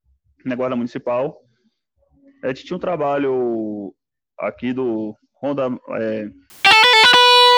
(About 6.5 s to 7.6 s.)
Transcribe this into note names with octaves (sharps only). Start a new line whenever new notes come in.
G4
A4
B4
A4
B4
B4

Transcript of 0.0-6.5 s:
na guarda municipal, a gente tinha um trabalho aqui do Ronda, é,